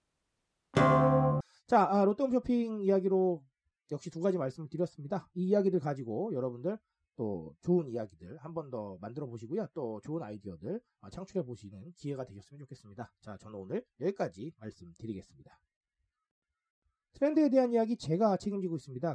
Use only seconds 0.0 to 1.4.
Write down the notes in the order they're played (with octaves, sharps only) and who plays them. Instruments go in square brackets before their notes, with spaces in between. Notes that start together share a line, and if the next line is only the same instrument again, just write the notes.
[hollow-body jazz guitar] D2 [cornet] C4